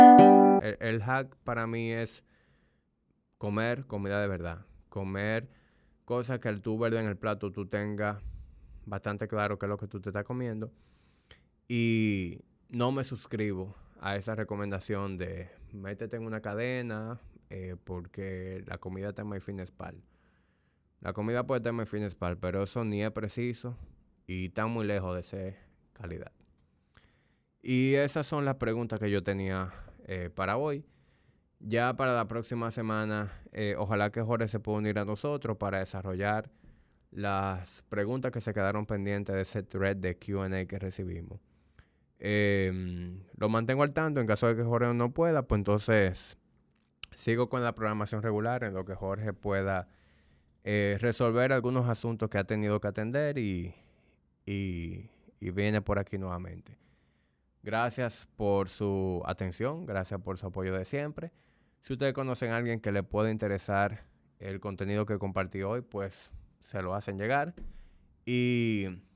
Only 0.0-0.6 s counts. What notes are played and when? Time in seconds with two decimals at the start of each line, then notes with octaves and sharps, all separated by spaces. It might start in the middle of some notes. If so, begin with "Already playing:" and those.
Already playing: B3 D4
0.19 G3